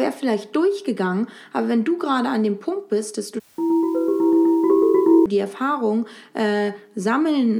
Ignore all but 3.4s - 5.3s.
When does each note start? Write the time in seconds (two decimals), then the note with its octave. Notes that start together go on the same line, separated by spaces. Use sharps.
3.58 E4
3.70 E4
3.83 F#4
3.95 B4
4.08 G4
4.20 E4
4.33 E4
4.45 E4
4.64 F#4
4.70 G4
4.82 A4
4.94 F#4
5.06 E4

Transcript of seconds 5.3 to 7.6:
die Erfahrung äh, sammeln